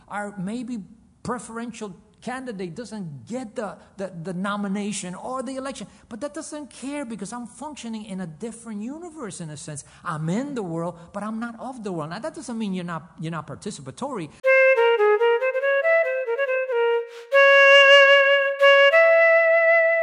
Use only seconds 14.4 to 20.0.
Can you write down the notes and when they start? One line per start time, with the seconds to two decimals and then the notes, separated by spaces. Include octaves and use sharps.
14.44 C5
14.76 A#4
14.98 G#4
15.19 A#4
15.40 C5
15.54 C5
15.61 C#5
15.83 E5
16.04 C5
16.26 A#4
16.37 C#5
16.47 C5
16.68 C5
16.72 A#4
17.32 C#5
18.60 C#5
18.92 E5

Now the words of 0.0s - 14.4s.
Our maybe preferential candidate doesn't get the, the, the, nomination or the election. But that doesn't care because I'm functioning in a different universe in a sense. I'm in the world, but I'm not of the world. Now that doesn't mean you're not you're not participatory.